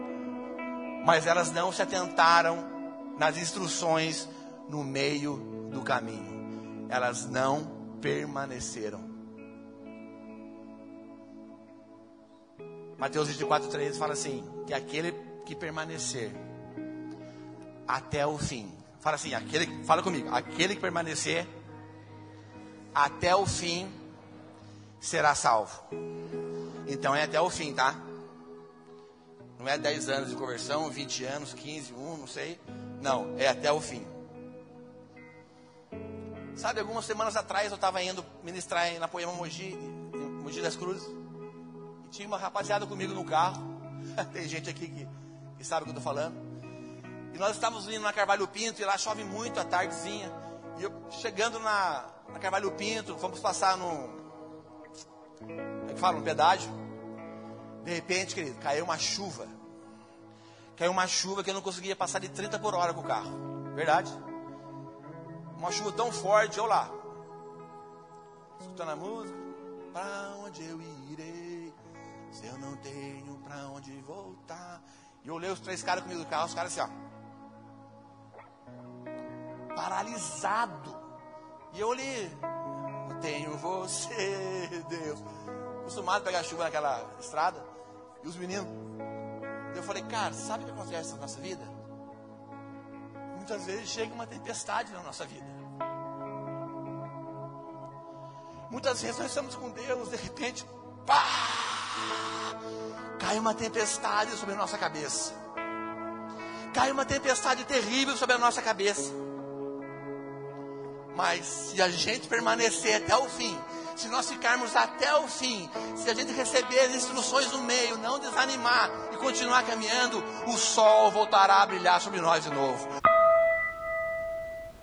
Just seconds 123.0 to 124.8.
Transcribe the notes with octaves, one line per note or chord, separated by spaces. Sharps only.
E5 D#6